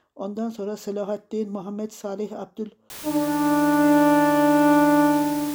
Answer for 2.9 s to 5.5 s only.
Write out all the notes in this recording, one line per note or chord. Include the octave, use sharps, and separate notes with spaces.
D#3 D4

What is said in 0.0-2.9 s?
Ondan sonra Selahaddin Muhammed Salih Abdül